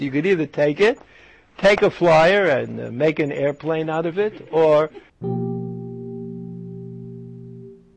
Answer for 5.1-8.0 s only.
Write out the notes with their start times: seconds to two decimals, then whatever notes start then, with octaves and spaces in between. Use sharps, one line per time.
5.21 B2 F3 A#3 G4